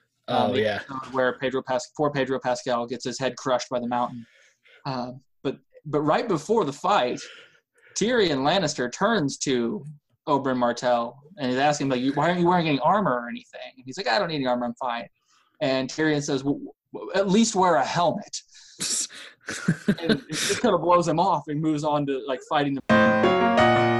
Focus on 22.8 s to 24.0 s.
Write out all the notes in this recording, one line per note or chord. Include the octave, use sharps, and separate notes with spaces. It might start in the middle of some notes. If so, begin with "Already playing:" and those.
A2 C5 D#5
A2
F#3 C#5 F5
A#3
A#2 D#5 F#5
A#2